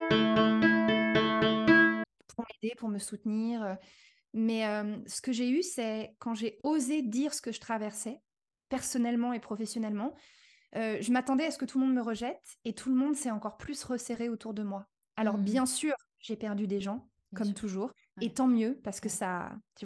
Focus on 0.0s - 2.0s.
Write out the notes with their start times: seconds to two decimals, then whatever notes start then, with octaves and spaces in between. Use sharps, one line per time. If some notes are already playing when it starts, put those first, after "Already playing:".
Already playing: E4 A4
0.11 A3
0.36 A3
0.62 E4
0.88 A4
1.15 A3
1.42 A3
1.67 E4